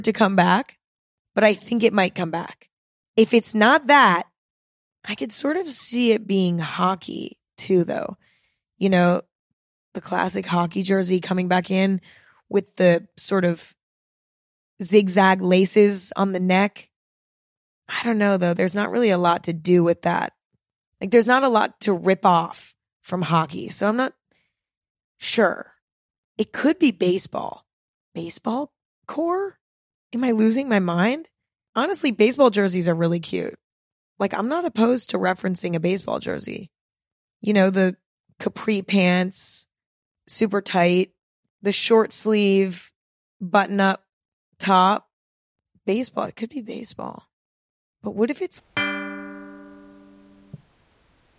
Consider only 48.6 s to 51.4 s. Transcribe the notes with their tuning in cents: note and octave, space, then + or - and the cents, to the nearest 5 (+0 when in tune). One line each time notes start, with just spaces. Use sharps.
G3 +25 D4 -20 G5 +0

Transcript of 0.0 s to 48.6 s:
to come back, but I think it might come back. If it's not that, I could sort of see it being hockey too, though. You know, the classic hockey jersey coming back in with the sort of zigzag laces on the neck. I don't know though. There's not really a lot to do with that. Like there's not a lot to rip off from hockey. So I'm not sure. It could be baseball baseball core? Am I losing my mind? Honestly, baseball jerseys are really cute. Like, I'm not opposed to referencing a baseball jersey. You know, the capri pants, super tight, the short sleeve, button up top. Baseball, it could be baseball. But what if it's